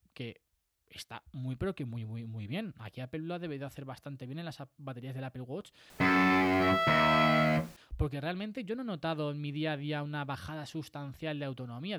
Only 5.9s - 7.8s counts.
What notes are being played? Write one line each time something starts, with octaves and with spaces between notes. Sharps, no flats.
F#2 A4
E5
D#2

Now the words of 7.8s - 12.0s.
porque realmente yo no he notado en mi día a día una bajada sustancial de autonomía.